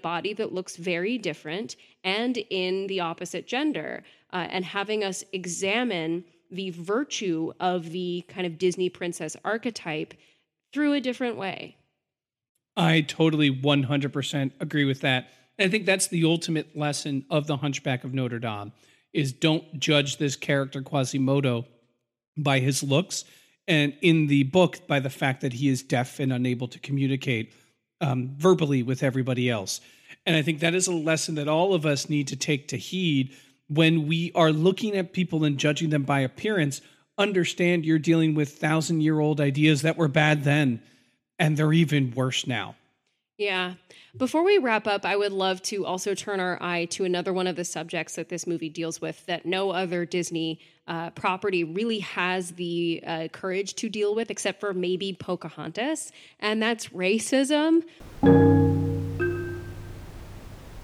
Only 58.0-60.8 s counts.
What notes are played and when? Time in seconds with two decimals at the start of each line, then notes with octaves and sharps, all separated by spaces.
58.23 G2 D#3 F#3 C#4 A#4
59.20 F4 G6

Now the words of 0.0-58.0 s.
body that looks very different and in the opposite gender, uh, and having us examine the virtue of the kind of Disney princess archetype through a different way. I totally 100% agree with that. I think that's the ultimate lesson of the Hunchback of Notre Dame is don't judge this character Quasimodo by his looks and in the book by the fact that he is deaf and unable to communicate um, verbally with everybody else. And I think that is a lesson that all of us need to take to heed when we are looking at people and judging them by appearance, understand you're dealing with thousand year old ideas that were bad then, and they're even worse now. Yeah. Before we wrap up, I would love to also turn our eye to another one of the subjects that this movie deals with that no other Disney uh, property really has the uh, courage to deal with, except for maybe Pocahontas, and that's racism.